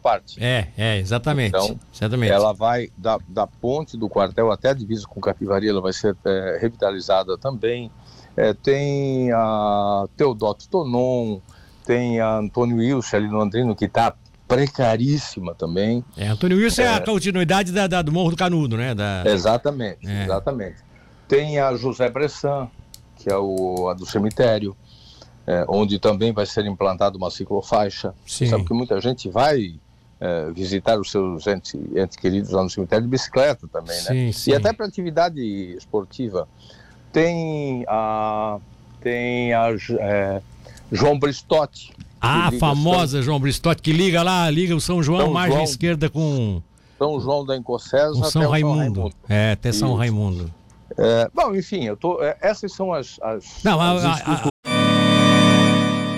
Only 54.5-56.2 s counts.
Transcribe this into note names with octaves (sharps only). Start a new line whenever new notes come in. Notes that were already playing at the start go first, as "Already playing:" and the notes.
A2 D3 F#3 B3 D#5 D6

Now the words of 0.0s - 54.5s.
parte. É, é, exatamente. Então, exatamente. Ela vai da, da ponte do quartel até a divisa com Capivari, ela vai ser é, revitalizada também. É, tem a Teodoto Tonon, tem a Antônio Wilson ali no Andrino, que está precaríssima também. É, Antônio Wilson é, a continuidade da, da- do Morro do Canudo, né? Da... Exatamente, É. exatamente. Tem a José Bressan, que é o, a do cemitério, é, onde também vai ser implantada uma ciclofaixa. Sim. sabe que muita gente vai é, visitar os seus entes, entes queridos lá no cemitério de bicicleta também, né? Sim, sim. E até para atividade esportiva. Tem a, tem a é, João Bristotti. Ah, liga famosa João Bristotti, que liga lá, liga o São João, São margem João. esquerda com, São João da Encocesa São o Raimundo. É, até São Isso. Raimundo. É, bom, enfim, eu tô, é, essas são as, as, Não, a- as, a- estrutu-